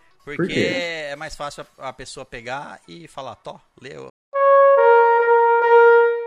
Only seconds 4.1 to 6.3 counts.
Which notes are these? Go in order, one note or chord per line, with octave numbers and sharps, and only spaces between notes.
C#5
A#4
A#4
A#4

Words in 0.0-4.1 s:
Porque Por quê? é mais fácil a pessoa pegar e falar, Tó, lê